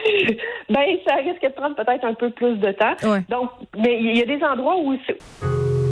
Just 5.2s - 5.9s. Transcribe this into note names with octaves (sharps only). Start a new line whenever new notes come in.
F1 F2 C3 D#3 F#4 G#4